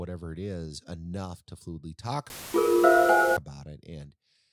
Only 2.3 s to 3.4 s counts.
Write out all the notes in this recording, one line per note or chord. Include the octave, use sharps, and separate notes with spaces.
F4 G#4 A#4
F#4 C5 E5 F5 E6
C5 F#5 G#5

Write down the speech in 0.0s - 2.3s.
whatever it is enough to fluidly talk